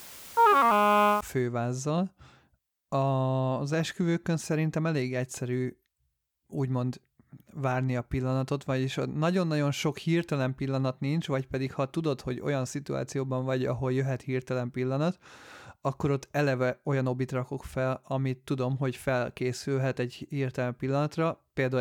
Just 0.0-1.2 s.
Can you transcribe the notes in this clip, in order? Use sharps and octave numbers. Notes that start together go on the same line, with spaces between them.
A#4
G#4
C#4
A#3
G#3